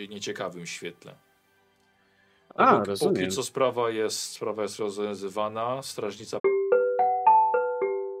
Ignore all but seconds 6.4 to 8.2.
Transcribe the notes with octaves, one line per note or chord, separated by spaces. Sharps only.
G4
B4
F#5
A5
B4
G4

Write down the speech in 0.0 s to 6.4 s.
nieciekawym świetle. A, Póki- rozumiem. Co sprawa jest, sprawa jest rozwiązywana, strażnica